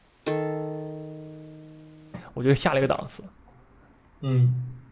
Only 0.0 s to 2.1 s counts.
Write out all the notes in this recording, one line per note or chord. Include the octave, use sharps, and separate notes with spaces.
D#3 A4